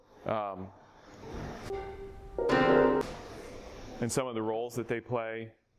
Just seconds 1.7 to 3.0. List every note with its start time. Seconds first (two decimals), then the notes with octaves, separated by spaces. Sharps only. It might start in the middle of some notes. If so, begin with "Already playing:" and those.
Already playing: G4
2.38 A#4
2.48 D3 F3 C4 G#4
2.67 G#4
2.70 A#4